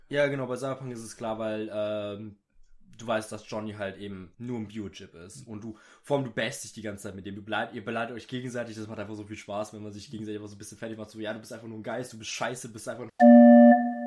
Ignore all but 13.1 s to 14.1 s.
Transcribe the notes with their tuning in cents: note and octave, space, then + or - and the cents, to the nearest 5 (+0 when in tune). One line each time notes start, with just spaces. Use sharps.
A#3 +45 D5 +0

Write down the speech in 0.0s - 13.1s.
Ja, genau, bei Cyberpunk ist es klar, weil ähm, du weißt, dass Johnny halt eben nur ein Biochip ist. Und du, vor allem du bäst dich die ganze Zeit mit dem. Du bleib, ihr beleidigt euch gegenseitig, das macht einfach so viel Spaß, wenn man sich gegenseitig einfach so ein bisschen fertig macht. So, ja, du bist einfach nur ein Geist, du bist scheiße, du bist einfach ein